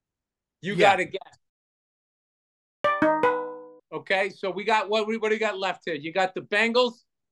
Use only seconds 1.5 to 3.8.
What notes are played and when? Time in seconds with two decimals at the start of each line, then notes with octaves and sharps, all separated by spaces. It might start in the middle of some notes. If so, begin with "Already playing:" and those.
2.84 D5
3.02 D#4
3.23 B4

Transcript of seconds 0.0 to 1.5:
You Yeah. got to guess.